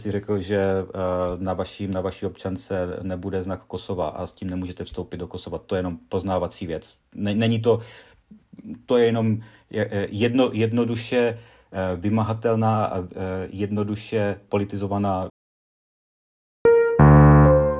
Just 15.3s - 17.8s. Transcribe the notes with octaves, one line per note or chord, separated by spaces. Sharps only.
A#4
D2
C5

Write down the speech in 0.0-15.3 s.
si řekl, že uh, na, vaší, na vaší občance nebude znak Kosova a s tím nemůžete vstoupit do Kosova. To je jenom poznávací věc. Není to, to je jenom jedno, jednoduše eh, vymahatelná a eh, jednoduše politizovaná